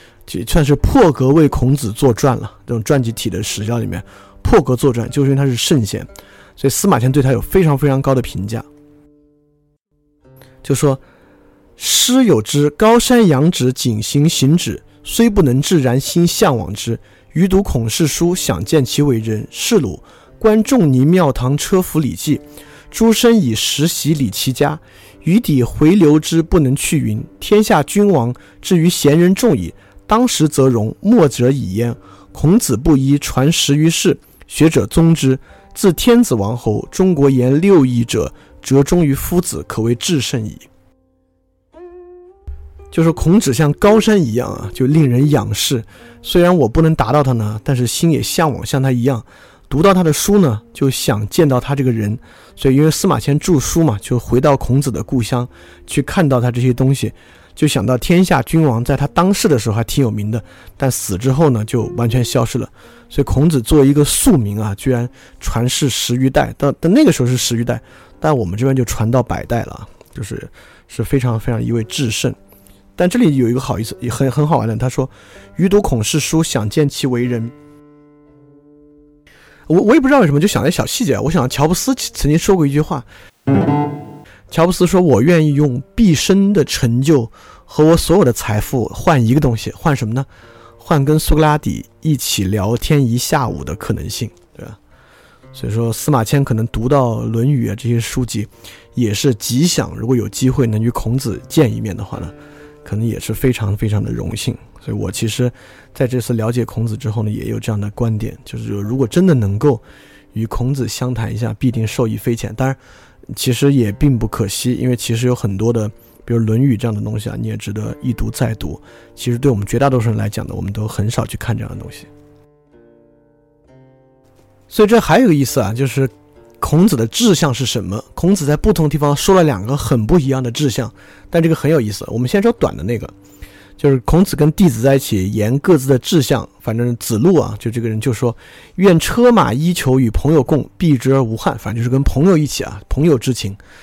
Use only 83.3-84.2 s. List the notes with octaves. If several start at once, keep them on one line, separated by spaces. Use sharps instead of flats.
C#3
G2
E3
D3